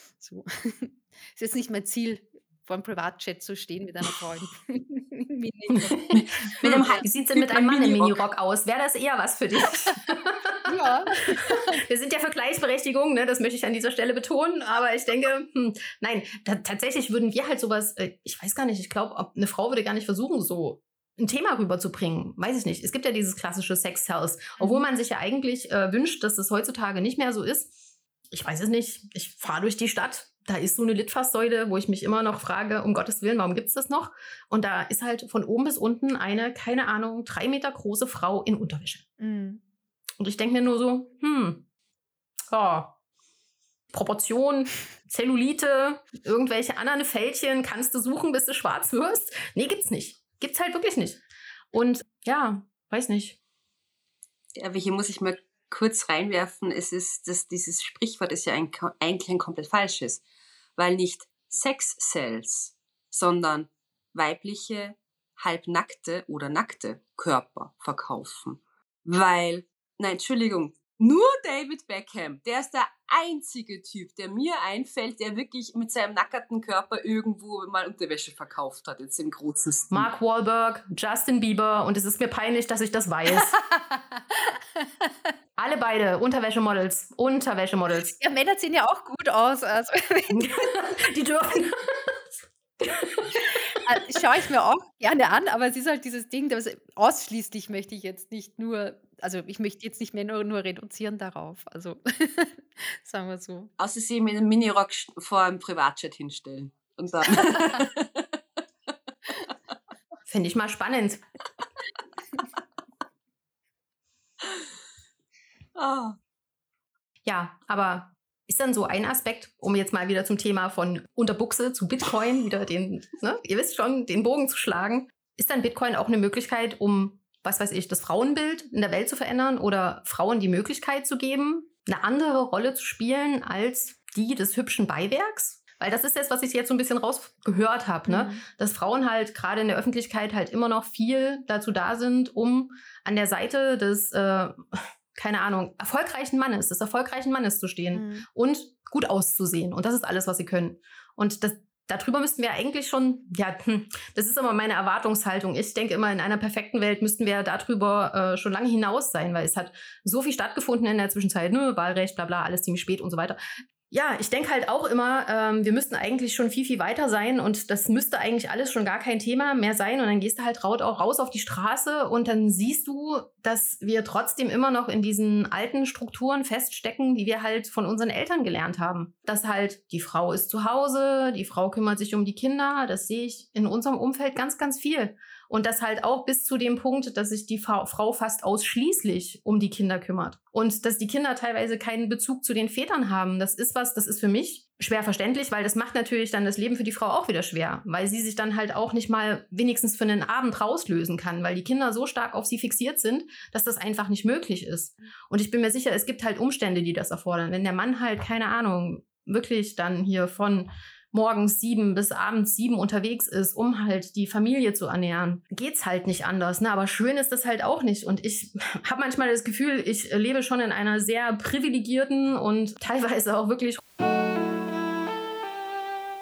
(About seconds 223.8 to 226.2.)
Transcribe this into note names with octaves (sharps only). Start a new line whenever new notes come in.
F#3 A3 D#4 F#4
E4
E4
A4
G4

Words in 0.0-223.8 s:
So. ist jetzt nicht mein Ziel, vor einem Privatchat zu stehen mit einer Frau in Minirock. Mit einem, wie sieht's denn mit einem Mann im Minirock. Aus? Wäre das eher was für dich? Ja. Wir sind ja für Gleichberechtigung, ne? das möchte ich an dieser Stelle betonen, aber ich denke, hm, nein, ta tatsächlich würden wir halt sowas, äh, ich weiß gar nicht, ich glaube, ob eine Frau würde gar nicht versuchen, so ein Thema rüberzubringen. Weiß ich nicht. Es gibt ja dieses klassische Sex-House, obwohl man sich ja eigentlich äh, wünscht, dass das heutzutage nicht mehr so ist. Ich weiß es nicht. Ich fahre durch die Stadt, da ist so eine Litfaßsäule, wo ich mich immer noch frage, um Gottes Willen, warum gibt's das noch? Und da ist halt von oben bis unten eine, keine Ahnung, drei Meter große Frau in Unterwäsche. Mhm. Und ich denke mir nur so, hm, ja, Proportion, Zellulite, irgendwelche anderen Fältchen kannst du suchen, bis du schwarz wirst. Nee, gibt's nicht. Gibt's halt wirklich nicht. Und ja, weiß nicht. Aber hier muss ich mal kurz reinwerfen, es ist, dass dieses Sprichwort ist ja ein, eigentlich ein komplett falsches, weil nicht Sex Cells, sondern weibliche, halbnackte oder nackte Körper verkaufen. Weil, nein, Entschuldigung, nur David Beckham, der ist der einzige Typ, der mir einfällt, der wirklich mit seinem nackerten Körper irgendwo mal Unterwäsche verkauft hat, jetzt im großen Stil. Mark Wahlberg, Justin Bieber und es ist mir peinlich, dass ich das weiß. Alle beide Unterwäschemodels, Unterwäschemodels. Ja, Männer sehen ja auch gut aus. Also, Die dürfen. äh, schaue ich mir auch gerne an, aber es ist halt dieses Ding, das ausschließlich möchte ich jetzt nicht nur, also ich möchte jetzt nicht mehr nur, nur reduzieren darauf. Also sagen wir so. Außer sie mit einem Minirock vor einem Privatjet hinstellen. Und dann. Finde ich mal spannend. Ah. Ja, aber ist dann so ein Aspekt, um jetzt mal wieder zum Thema von Unterbuchse zu Bitcoin wieder den, ne, ihr wisst schon, den Bogen zu schlagen. Ist dann Bitcoin auch eine Möglichkeit, um, was weiß ich, das Frauenbild in der Welt zu verändern oder Frauen die Möglichkeit zu geben, eine andere Rolle zu spielen als die des hübschen Beiwerks? Weil das ist das, was ich jetzt so ein bisschen rausgehört habe, ne? Mhm. Dass Frauen halt gerade in der Öffentlichkeit halt immer noch viel dazu da sind, um an der Seite des, äh, keine Ahnung, erfolgreichen Mannes, des erfolgreichen Mannes zu stehen Mhm. und gut auszusehen. Und das ist alles, was sie können. Und das, darüber müssten wir eigentlich schon, ja, hm, das ist immer meine Erwartungshaltung. Ich denke immer, in einer perfekten Welt müssten wir darüber äh, schon lange hinaus sein, weil es hat so viel stattgefunden in der Zwischenzeit, ne, Wahlrecht, bla bla, alles ziemlich spät und so weiter. Ja, ich denke halt auch immer, ähm, wir müssten eigentlich schon viel, viel weiter sein und das müsste eigentlich alles schon gar kein Thema mehr sein. Und dann gehst du halt auch raus auf die Straße und dann siehst du, dass wir trotzdem immer noch in diesen alten Strukturen feststecken, die wir halt von unseren Eltern gelernt haben. Dass halt die Frau ist zu Hause, die Frau kümmert sich um die Kinder. Das sehe ich in unserem Umfeld ganz, ganz viel. Und das halt auch bis zu dem Punkt, dass sich die Frau fast ausschließlich um die Kinder kümmert. Und dass die Kinder teilweise keinen Bezug zu den Vätern haben. Das ist was, das ist für mich schwer verständlich, weil das macht natürlich dann das Leben für die Frau auch wieder schwer, weil sie sich dann halt auch nicht mal wenigstens für einen Abend rauslösen kann, weil die Kinder so stark auf sie fixiert sind, dass das einfach nicht möglich ist. Und ich bin mir sicher, es gibt halt Umstände, die das erfordern. Wenn der Mann halt, keine Ahnung, wirklich dann hier von morgens sieben bis abends sieben unterwegs ist, um halt die Familie zu ernähren, geht's halt nicht anders. Ne? Aber schön ist das halt auch nicht. Und ich habe manchmal das Gefühl, ich lebe schon in einer sehr privilegierten und teilweise auch wirklich